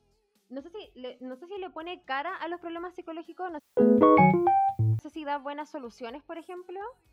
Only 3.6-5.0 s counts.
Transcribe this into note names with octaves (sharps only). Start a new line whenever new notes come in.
A3 B3 G#4 B4
D#4 G#4 B4 D#5 C#6
D#3 F#3 G#5 C#7
F4
G5
A2